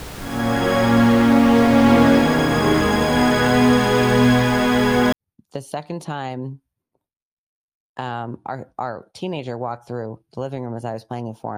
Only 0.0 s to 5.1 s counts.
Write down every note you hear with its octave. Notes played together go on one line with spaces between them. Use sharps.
A#2 F#3 A#3 C#4 G#6
A#2 A#3 C#4
E2 B2 A#3 C#4 G#6
G#6
D#2 D#3 G#3 G#6
B2 G#3 B3 G#6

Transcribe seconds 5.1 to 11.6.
The second time, um, our our teenager walked through the living room as I was playing it for